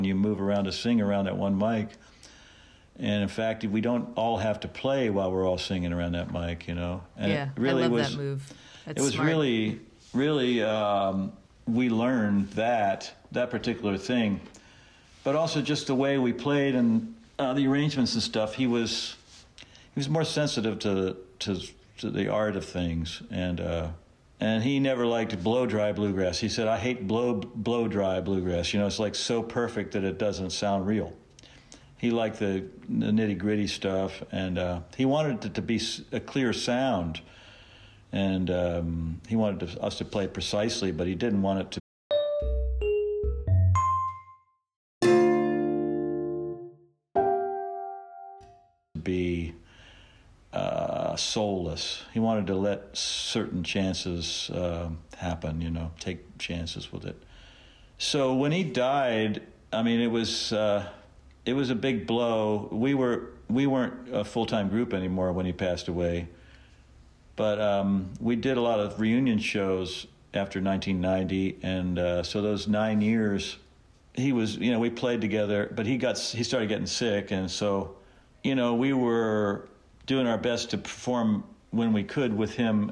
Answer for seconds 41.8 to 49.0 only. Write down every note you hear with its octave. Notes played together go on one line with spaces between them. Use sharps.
D5
B1
G#4
C2
F#2
C6
D2 F4
G4 F5 G5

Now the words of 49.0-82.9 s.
be uh, soulless. He wanted to let certain chances uh, happen, you know, take chances with it. So when he died, I mean, it was uh, it was a big blow. We were we weren't a full time group anymore when he passed away, but um, we did a lot of reunion shows after 1990, and uh, so those nine years he was you know we played together but he got he started getting sick. And so you know we were doing our best to perform when we could with him.